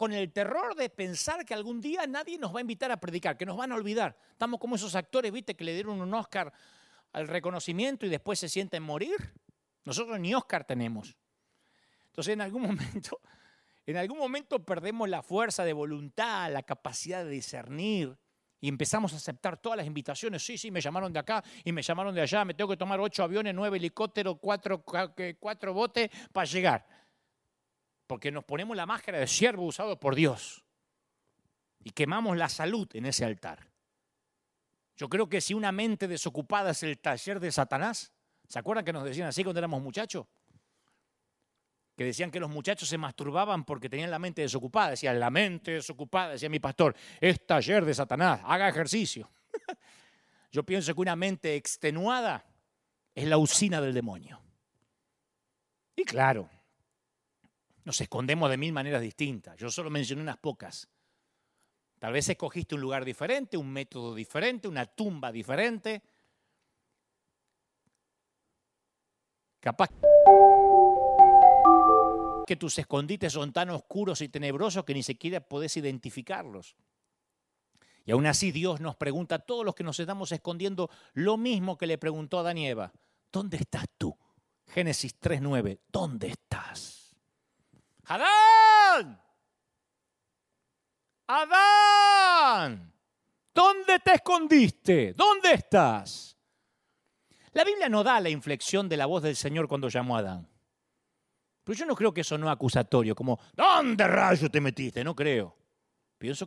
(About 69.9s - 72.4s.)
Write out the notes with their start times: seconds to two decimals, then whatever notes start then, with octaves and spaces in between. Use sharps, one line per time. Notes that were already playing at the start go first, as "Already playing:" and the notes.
70.03 D5
70.26 G4 G5
70.49 D5
70.72 F#4
70.96 C5
71.18 F#4 G5
71.42 C5 F#5
71.65 E4 D6
71.88 A4 C5
72.11 E4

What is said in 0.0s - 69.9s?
con el terror de pensar que algún día nadie nos va a invitar a predicar, que nos van a olvidar. Estamos como esos actores, viste, que le dieron un Oscar al reconocimiento y después se sienten morir. Nosotros ni Oscar tenemos. Entonces en algún momento, en algún momento perdemos la fuerza de voluntad, la capacidad de discernir y empezamos a aceptar todas las invitaciones. Sí, sí, me llamaron de acá y me llamaron de allá. Me tengo que tomar ocho aviones, nueve helicópteros, cuatro, cuatro botes para llegar. Porque nos ponemos la máscara de siervo usado por Dios y quemamos la salud en ese altar. Yo creo que si una mente desocupada es el taller de Satanás, ¿Se acuerdan que nos decían así cuando éramos muchachos? Que decían que los muchachos se masturbaban porque tenían la mente desocupada. Decían, la mente desocupada, decía mi pastor, es taller de Satanás, haga ejercicio. Yo pienso que una mente extenuada es la usina del demonio. Y claro, nos escondemos de mil maneras distintas. Yo solo mencioné unas pocas. Tal vez escogiste un lugar diferente, un método diferente, una tumba diferente Capaz